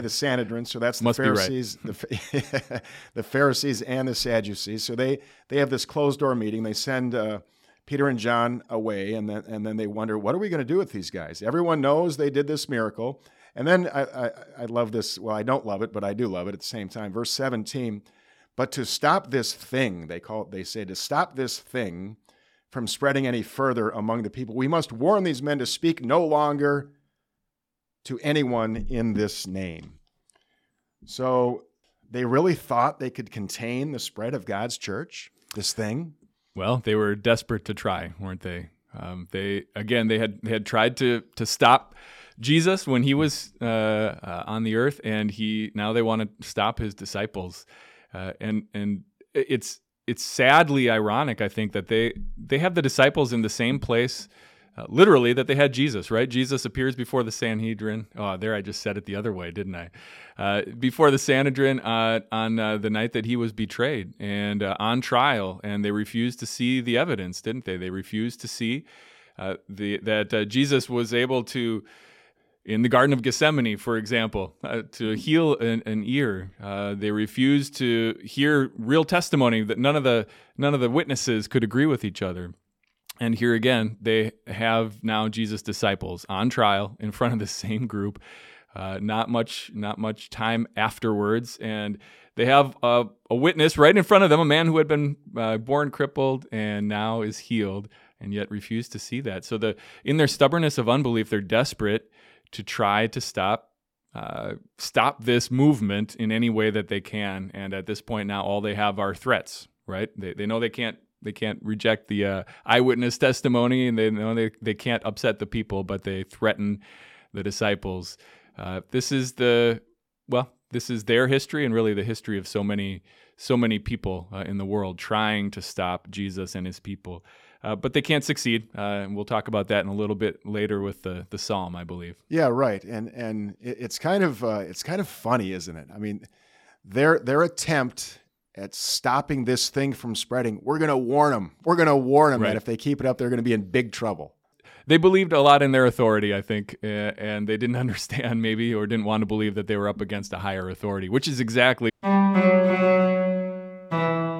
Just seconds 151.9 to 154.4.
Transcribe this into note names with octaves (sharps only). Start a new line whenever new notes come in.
G3
F#3
F#3
E3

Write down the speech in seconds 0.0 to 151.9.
the Sanhedrin. So that's the Pharisees, right. the, the Pharisees and the Sadducees. So they they have this closed door meeting. They send uh, Peter and John away, and then and then they wonder what are we going to do with these guys? Everyone knows they did this miracle, and then I, I I love this. Well, I don't love it, but I do love it at the same time. Verse seventeen. But to stop this thing, they call it, they say, to stop this thing, from spreading any further among the people. We must warn these men to speak no longer to anyone in this name. So they really thought they could contain the spread of God's church, this thing. Well, they were desperate to try, weren't they? Um, they again, they had they had tried to to stop Jesus when he was uh, uh, on the earth, and he now they want to stop his disciples, uh, and and it's it's sadly ironic, I think, that they they have the disciples in the same place, uh, literally that they had Jesus. Right? Jesus appears before the Sanhedrin. Oh, there I just said it the other way, didn't I? Uh, before the Sanhedrin uh, on uh, the night that he was betrayed and uh, on trial, and they refused to see the evidence, didn't they? They refused to see the that Jesus was able to in the Garden of Gethsemane, for example, uh, to heal an, an ear. Uh, they refused to hear real testimony that none of the none of the witnesses could agree with each other. And here again, they have now Jesus' disciples on trial in front of the same group. Uh, not much, not much time afterwards, and they have a, a, witness right in front of them, a man who had been uh, born crippled and now is healed, and yet refused to see that. So the in their stubbornness of unbelief, they're desperate to try to stop uh, stop this movement in any way that they can. And at this point now, all they have are threats. Right? They they know they can't they can't reject the uh, eyewitness testimony, and they know they they can't upset the people, but they threaten the disciples. Uh, this is the well, this is their history, and really the history of so many so many people uh, in the world trying to stop Jesus and his people. Uh, but they can't succeed. Uh, and we'll talk about that in a little bit later with the the psalm, I believe. Yeah, right. And and it's kind of uh, it's kind of funny, isn't it? I mean, their their attempt at stopping this thing from spreading, we're going to warn them. We're going to warn them right. that if they keep it up, they're going to be in big trouble. They believed a lot in their authority, I think, and they didn't understand maybe or didn't want to believe that they were up against a higher authority, which is exactly